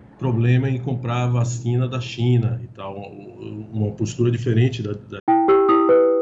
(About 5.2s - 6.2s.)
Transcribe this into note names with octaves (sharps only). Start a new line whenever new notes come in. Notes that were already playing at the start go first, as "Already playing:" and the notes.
E4 G5
G4 E6
E4 D#6
B4